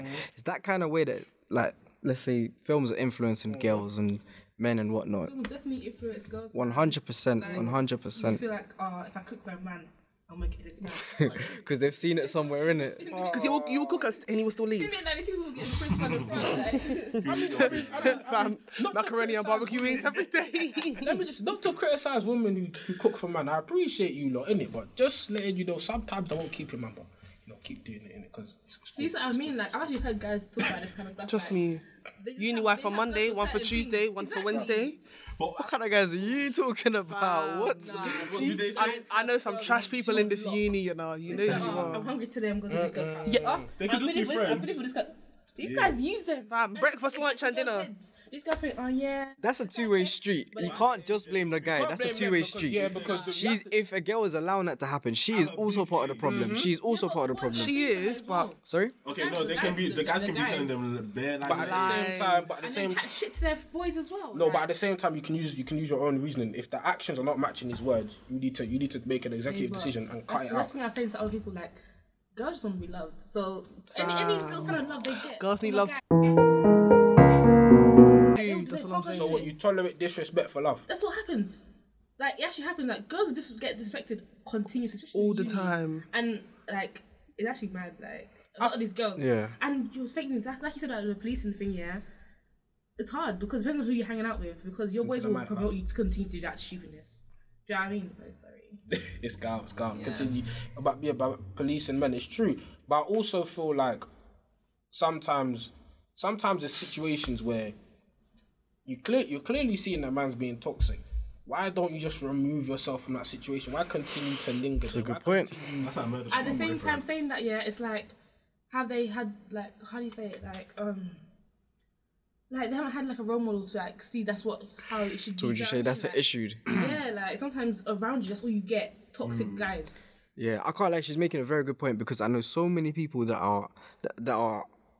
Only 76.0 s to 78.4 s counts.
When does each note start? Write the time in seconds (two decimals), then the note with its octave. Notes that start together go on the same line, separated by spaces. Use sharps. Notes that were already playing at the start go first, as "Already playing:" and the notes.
76.11 E3
76.37 A#4
76.64 G#3
76.91 A#4
77.17 C#2
77.44 A#3
77.70 B2
77.97 B2